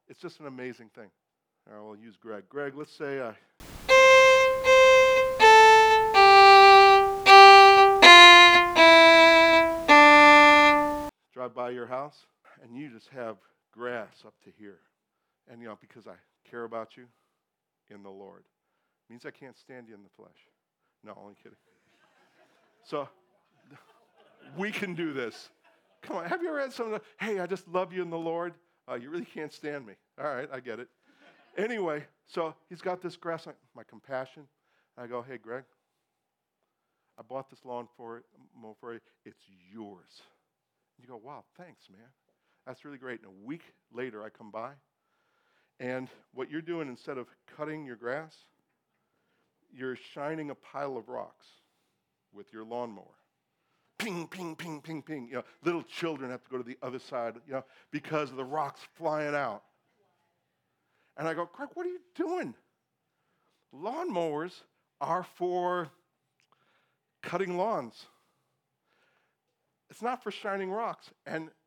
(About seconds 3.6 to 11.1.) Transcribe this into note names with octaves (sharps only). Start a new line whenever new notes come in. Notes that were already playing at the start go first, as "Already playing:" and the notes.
C5
C5
A4
G4
G4
F4
E4
D4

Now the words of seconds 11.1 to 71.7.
drive by your house and you just have grass up to here. And, you know, because I care about you in the Lord, means I can't stand you in the flesh. No, only kidding. So, we can do this. Come on, have you ever had someone, hey, I just love you in the Lord? Uh, you really can't stand me. All right, I get it. Anyway, so he's got this grass, my compassion. I go, hey, Greg, I bought this lawn for, for you. It's yours. And you go, wow, thanks, man. That's really great. And a week later, I come by, and what you're doing instead of cutting your grass, you're shining a pile of rocks with your lawnmower. Ping, ping, ping, ping, ping. You know, little children have to go to the other side, you know, because of the rocks flying out. And I go, Craig, what are you doing? Lawnmowers are for cutting lawns. It's not for shining rocks. And,